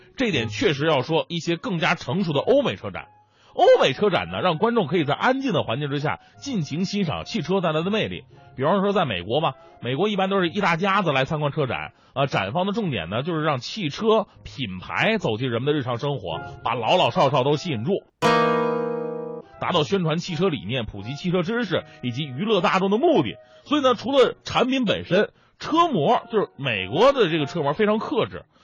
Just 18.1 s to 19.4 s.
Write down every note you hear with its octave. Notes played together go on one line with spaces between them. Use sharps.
E3 A#3 D#4